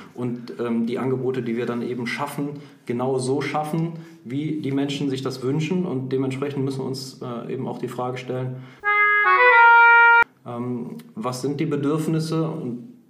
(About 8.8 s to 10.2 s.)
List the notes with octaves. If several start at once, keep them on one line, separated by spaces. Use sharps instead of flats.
G#4
F#4
B4
A#4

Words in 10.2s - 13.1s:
ähm, was sind die Bedürfnisse? Und